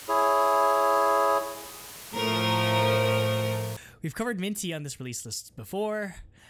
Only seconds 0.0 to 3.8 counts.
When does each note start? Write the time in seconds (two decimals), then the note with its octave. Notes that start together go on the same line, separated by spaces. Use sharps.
0.08 E4 G#4 C#5
2.14 A2 F3 A3 A#4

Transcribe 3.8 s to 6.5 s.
we've covered Minty on this release list before.